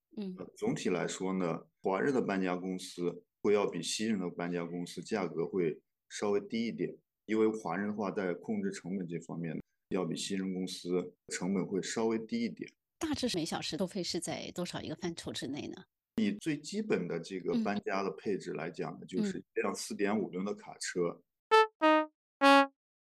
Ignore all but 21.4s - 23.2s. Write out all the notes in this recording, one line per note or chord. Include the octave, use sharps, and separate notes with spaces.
A4
D#4
C#4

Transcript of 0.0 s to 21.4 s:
嗯，总体来说呢，华人的搬家公司会要比西人的搬家公司价格会稍微低一点，因为华人的话在控制成本这方面要比西人公司成本会稍微低一点。大致每小时收费是在多少一个范畴之内呢？以最基本的这个搬家的配置来讲呢，就是一辆四点五吨的卡车。